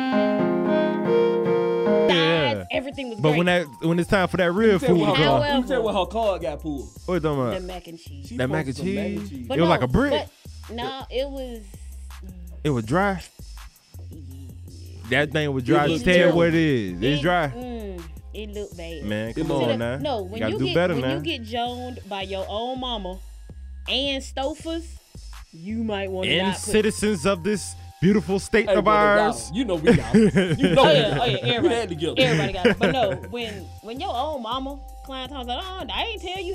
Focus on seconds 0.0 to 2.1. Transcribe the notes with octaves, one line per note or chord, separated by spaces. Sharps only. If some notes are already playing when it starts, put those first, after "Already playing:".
Already playing: C4
G#3
F3
G#3 D#4
F3 A#4
F3 A#4
G#3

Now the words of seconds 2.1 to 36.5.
sides. Yeah. Everything was But great. when that when it's time for that real food, what to her- come, However- let me tell you what her card got pulled. what you talking the mac and cheese. She That mac and some mac cheese? and cheese. But It was no, like a brick. But, no, it was. It was dry. That thing was dry. It Just tell what it is. It's dry. Mm, it looked bad. Man, come on terrible. now. No, when gotta you do get better, when man. you get joned by your own mama and Stofers, you might want to and not put. citizens of this beautiful state Hey, of ours. You know we got it. You know Oh we yeah, got oh it. yeah, We everybody, had together. everybody got it. But no, when when your own mama, client talks like, oh, I ain't tell you